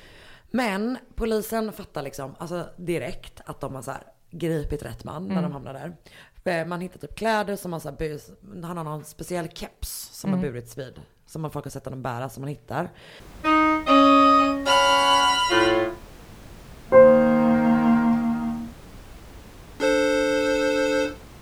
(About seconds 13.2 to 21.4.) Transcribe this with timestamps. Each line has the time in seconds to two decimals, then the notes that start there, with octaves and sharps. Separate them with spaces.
13.43 D#4
13.87 C#4 D#5
14.66 C#4 F#5 B5 F6
15.50 A2 F4
16.92 D#3 A#3 C5
19.80 D4 A4 C5